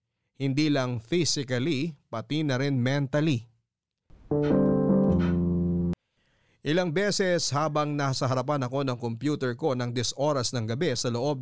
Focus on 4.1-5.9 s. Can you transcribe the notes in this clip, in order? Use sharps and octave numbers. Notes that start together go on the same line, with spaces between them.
D3
G3 C4
D3
G3 C4
F2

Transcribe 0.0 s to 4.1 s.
Hindi lang physically pati na rin mentally.